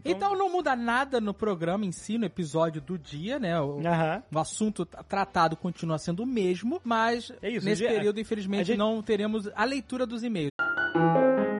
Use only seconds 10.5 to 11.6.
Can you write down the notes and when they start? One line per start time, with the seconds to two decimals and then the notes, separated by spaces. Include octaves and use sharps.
10.59 F6
10.77 F#6
10.95 E3
11.15 C4
11.37 G#3